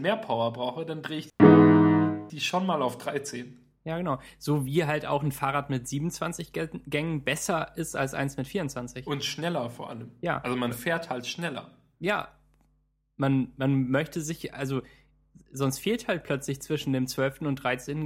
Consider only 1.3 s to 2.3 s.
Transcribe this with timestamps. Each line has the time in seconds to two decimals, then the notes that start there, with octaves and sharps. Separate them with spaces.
1.40 G#2 E3 G#3 B3 D#4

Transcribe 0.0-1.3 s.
mehr Power brauche, dann drehe ich